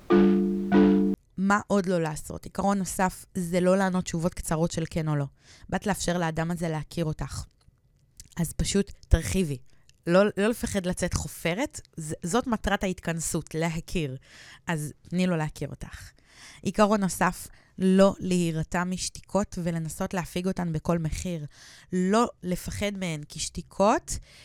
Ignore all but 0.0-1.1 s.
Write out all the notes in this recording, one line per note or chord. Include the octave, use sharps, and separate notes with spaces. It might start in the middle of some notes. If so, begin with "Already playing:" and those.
G3 D4 F4 A4
G3 D4 F4 A4